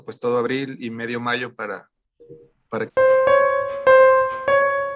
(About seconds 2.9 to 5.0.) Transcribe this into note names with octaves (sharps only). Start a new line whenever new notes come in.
C5
C#5
C5
C#5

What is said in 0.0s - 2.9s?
pues todo abril y medio mayo para, para